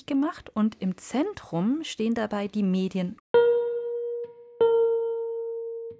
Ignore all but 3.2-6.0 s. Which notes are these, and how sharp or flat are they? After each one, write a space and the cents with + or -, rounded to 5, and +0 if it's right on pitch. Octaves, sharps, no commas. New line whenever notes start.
A#4 +30
A#4 -25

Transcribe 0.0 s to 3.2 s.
gemacht und im Zentrum stehen dabei die Medien